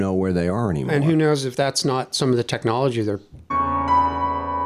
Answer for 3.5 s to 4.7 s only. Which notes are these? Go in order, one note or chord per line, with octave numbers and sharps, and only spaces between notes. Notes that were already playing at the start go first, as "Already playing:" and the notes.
Already playing: E2 C#3 C#6
B5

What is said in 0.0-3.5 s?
know where they are anymore. And who knows if that's not some of the technology they're